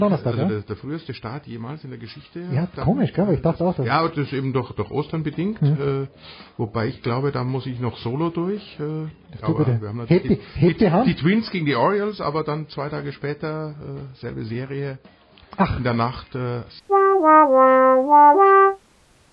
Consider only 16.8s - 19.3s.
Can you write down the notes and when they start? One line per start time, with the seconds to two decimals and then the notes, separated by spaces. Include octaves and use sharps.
16.90 G4
17.20 D#4
17.48 C4
18.06 D4
18.36 G4